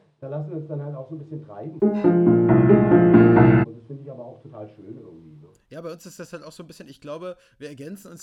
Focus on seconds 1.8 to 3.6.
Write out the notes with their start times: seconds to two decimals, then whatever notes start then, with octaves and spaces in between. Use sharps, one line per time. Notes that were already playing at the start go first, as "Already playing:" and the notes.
1.82 G#3
2.04 F3
2.26 A#2
2.49 C2
2.69 G#3
2.91 F3
3.14 A#2
3.36 C2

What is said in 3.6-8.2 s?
Und das finde ich aber auch total schön irgendwie. Ne? Ja, bei uns ist das halt auch so ein bisschen, ich glaube, wir ergänzen uns